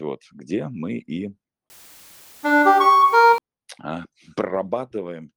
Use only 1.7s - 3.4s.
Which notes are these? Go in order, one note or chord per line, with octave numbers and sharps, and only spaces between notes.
D4
G4
C#6
A#4